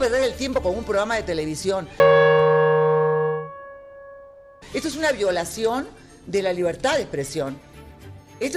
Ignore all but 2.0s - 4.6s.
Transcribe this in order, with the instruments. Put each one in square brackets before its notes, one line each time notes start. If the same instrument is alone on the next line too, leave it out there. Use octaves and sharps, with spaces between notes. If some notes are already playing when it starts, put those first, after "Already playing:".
Already playing: [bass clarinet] D#3 [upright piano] C#5